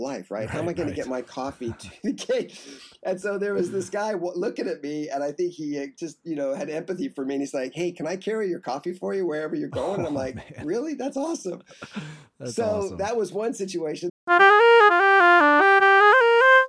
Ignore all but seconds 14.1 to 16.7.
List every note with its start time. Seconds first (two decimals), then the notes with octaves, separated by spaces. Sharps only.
14.29 F4
14.40 G4
14.50 G#4
14.60 A#4
14.81 G#4
14.90 F4
15.00 G4
15.21 F4
15.41 D4
15.61 G4
15.81 G4
16.01 G#4
16.14 C5
16.21 A#4
16.42 C5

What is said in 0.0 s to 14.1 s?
life, right? How am I going right. to get my coffee to the gate? And so there was this guy w- looking at me, and I think he uh, just you know had empathy for me. And he's like, "Hey, can I carry your coffee for you wherever you're going?" And I'm Oh, like, man. "Really? That's awesome." That's so awesome. that was one situation.